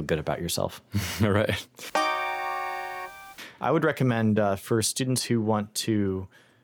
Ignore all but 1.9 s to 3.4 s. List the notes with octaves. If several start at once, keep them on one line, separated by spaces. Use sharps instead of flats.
D#4 F#4 C#5 G5 A#5 D6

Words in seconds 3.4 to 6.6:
I would recommend uh, for students who want to,